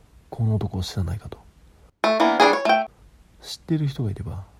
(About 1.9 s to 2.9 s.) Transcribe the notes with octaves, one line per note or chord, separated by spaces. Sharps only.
A3
E3 A#3 B3 D4
G3 D4 D#4 G#4
C#5
A3 G5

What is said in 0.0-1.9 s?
この男を知らないかと。